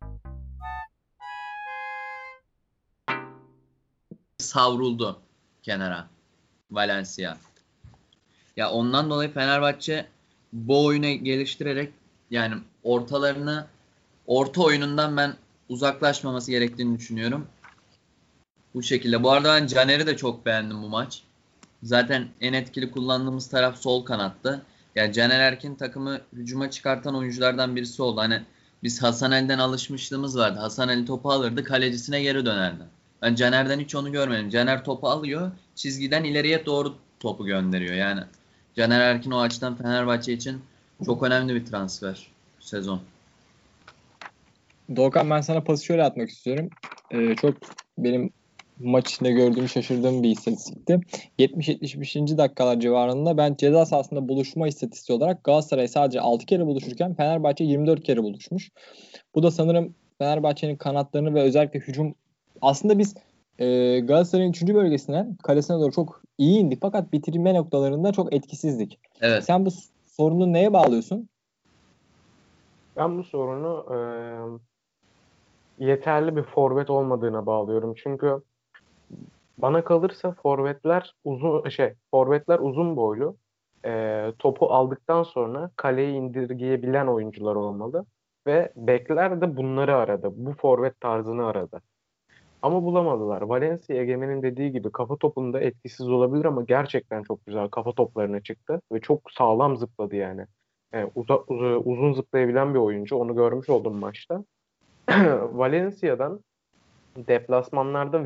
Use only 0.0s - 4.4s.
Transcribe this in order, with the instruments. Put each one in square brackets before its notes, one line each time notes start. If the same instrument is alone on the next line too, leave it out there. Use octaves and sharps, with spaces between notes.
[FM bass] G#1
C2
[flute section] F#5 A5 D#6
[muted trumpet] G#5 [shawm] B5
[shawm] C5
[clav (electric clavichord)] C3 G#3 B3 D4 E4 G4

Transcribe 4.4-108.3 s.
savruldu kenara Valencia. Ya ondan dolayı Fenerbahçe bu oyunu geliştirerek yani ortalarını orta oyunundan ben uzaklaşmaması gerektiğini düşünüyorum. Bu şekilde. Bu arada ben Caner'i de çok beğendim bu maç. Zaten en etkili kullandığımız taraf sol kanattı. Yani Caner Erkin takımı hücuma çıkartan oyunculardan birisi oldu. Hani biz Hasan Ali'den alışmışlığımız vardı. Hasan Ali topu alırdı, kalecisine geri dönerdi. Ben Caner'den hiç onu görmedim. Caner topu alıyor, çizgiden ileriye doğru topu gönderiyor. Yani Caner Erkin o açıdan Fenerbahçe için çok önemli bir transfer sezon. Doğukan ben sana pası şöyle atmak istiyorum. Ee, çok benim maç içinde gördüğüm şaşırdığım bir istatistikti. 70-75. dakikalar civarında ben ceza sahasında buluşma istatistiği olarak Galatasaray sadece 6 kere buluşurken Fenerbahçe 24 kere buluşmuş. Bu da sanırım Fenerbahçe'nin kanatlarını ve özellikle hücum aslında biz e, Galatasaray'ın 3. bölgesine kalesine doğru çok iyi indik fakat bitirme noktalarında çok etkisizdik. Evet. Sen bu sorunu neye bağlıyorsun? Ben bu sorunu e, yeterli bir forvet olmadığına bağlıyorum. Çünkü bana kalırsa forvetler uzun şey forvetler uzun boylu. E, topu aldıktan sonra kaleyi indirgeyebilen oyuncular olmalı ve bekler de bunları aradı. Bu forvet tarzını aradı. Ama bulamadılar. Valencia Egemen'in dediği gibi kafa topunda etkisiz olabilir ama gerçekten çok güzel kafa toplarına çıktı ve çok sağlam zıpladı yani. yani uza, uza, uzun zıplayabilen bir oyuncu. Onu görmüş oldum maçta. Valencia'dan deplasmanlarda